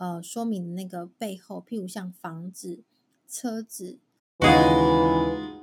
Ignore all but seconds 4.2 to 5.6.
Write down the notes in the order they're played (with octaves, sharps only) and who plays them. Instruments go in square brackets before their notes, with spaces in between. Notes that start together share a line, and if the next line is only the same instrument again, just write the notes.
[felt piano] D#2 C#3 [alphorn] E3 [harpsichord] G#3 D#4 F4 [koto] F#4 G#4